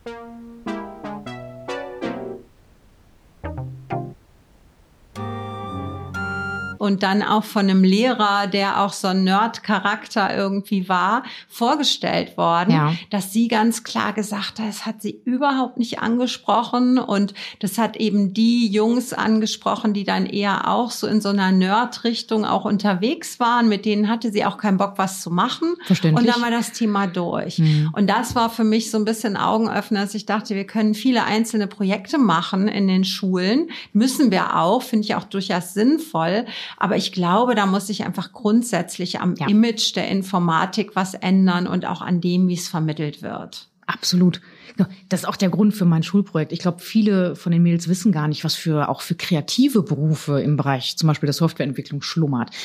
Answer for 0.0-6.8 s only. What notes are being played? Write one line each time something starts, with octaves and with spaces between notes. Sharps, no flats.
A#3
G#3 A#3 E4 G4
D3 G#3
B2 E5
C#4 F#4 B4 D5 A5
B2 F#3 A#3 C4 E4 G4
E2 D4 D#4
C3
C3 D#3 G3 F4 G4
G#2 A#3 G4 D6
F#2 C#3
F#2 C#3 G3 G4 F6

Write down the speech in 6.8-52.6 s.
Und dann auch von einem Lehrer, der auch so ein Nerd-Charakter irgendwie war, vorgestellt worden, ja. dass sie ganz klar gesagt hat, es hat sie überhaupt nicht angesprochen und das hat eben die Jungs angesprochen, die dann eher auch so in so einer Nerd-Richtung auch unterwegs waren. Mit denen hatte sie auch keinen Bock, was zu machen. Verständlich. Und dann war das Thema durch. Mhm. Und das war für mich so ein bisschen Augenöffner, dass ich dachte, wir können viele einzelne Projekte machen in den Schulen. Müssen wir auch, finde ich auch durchaus sinnvoll. Aber ich glaube, da muss sich einfach grundsätzlich am ja. Image der Informatik was ändern und auch an dem, wie es vermittelt wird. Absolut. Das ist auch der Grund für mein Schulprojekt. Ich glaube, viele von den Mädels wissen gar nicht, was für auch für kreative Berufe im Bereich zum Beispiel der Softwareentwicklung schlummert.